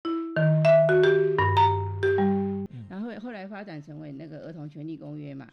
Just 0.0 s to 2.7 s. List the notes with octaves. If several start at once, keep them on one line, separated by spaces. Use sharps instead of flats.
E4
D#3
E5
F#4
G4
G2
A#5
G4
G3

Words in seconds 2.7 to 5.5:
嗯、然后后来发展成为那个儿童权利公约嘛。